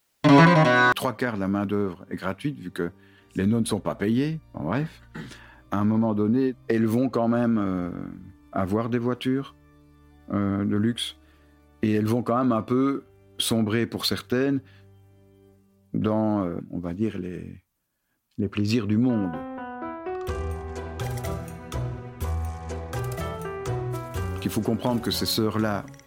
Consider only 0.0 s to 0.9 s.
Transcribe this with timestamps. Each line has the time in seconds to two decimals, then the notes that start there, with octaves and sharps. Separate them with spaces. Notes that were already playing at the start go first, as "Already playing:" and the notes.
0.24 D3
0.29 C#3
0.38 E3
0.46 F3
0.55 D#3
0.65 B2